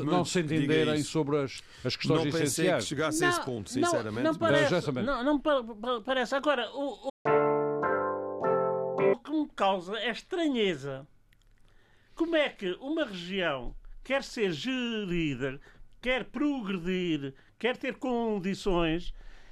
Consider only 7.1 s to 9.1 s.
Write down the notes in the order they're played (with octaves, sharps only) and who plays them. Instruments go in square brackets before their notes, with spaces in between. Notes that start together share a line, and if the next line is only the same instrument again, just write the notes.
[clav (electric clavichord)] D3 A3 F4 A4
G2 G3 F4 A4 C5
C3 F3 A3 C4 A4
D3 G3 C4